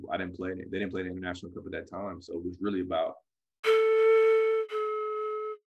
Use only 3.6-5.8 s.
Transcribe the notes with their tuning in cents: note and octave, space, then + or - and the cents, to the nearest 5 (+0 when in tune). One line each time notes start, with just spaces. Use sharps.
A4 +10
A4 -45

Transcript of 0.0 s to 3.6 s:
I didn't play. They didn't play the international cup at that time, so it was really about.